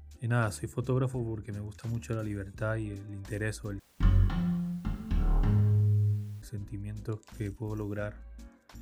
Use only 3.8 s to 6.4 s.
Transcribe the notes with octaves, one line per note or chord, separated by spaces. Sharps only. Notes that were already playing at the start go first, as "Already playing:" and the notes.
F#1 F#3
F3
A3
D1
G#2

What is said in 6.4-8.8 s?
sentimiento que puedo lograr